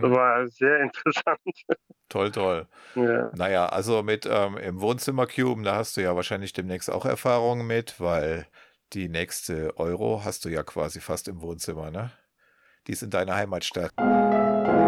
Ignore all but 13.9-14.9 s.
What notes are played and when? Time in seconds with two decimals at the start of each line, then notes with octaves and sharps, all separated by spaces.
13.98 B2 G#3 F5
14.32 E5
14.65 E3 G#3 F5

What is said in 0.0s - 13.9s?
Das war sehr interessant. Toll, toll. Ja. Naja, also mit ähm, im Wohnzimmer Cube, da hast du ja wahrscheinlich demnächst auch Erfahrungen mit, weil die nächste Euro hast du ja quasi fast im Wohnzimmer, ne? Die ist in deiner Heimatstadt.